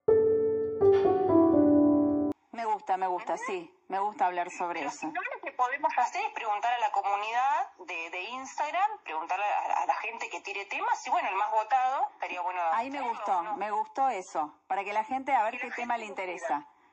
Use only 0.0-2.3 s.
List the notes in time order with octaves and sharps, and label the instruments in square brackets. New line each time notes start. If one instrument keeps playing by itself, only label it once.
[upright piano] A4
G4
F#4
E4
D4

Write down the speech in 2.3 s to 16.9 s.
Me gusta, me gusta, sí. Me gusta hablar sobre Pero eso. lo que podemos hacer es preguntar a la comunidad de, de Instagram, preguntarle a, a la gente que tire temas, y bueno, el más votado estaría bueno. Ahí me gustó, ¿no? me gustó eso. Para que la gente a ver qué tema le interesa.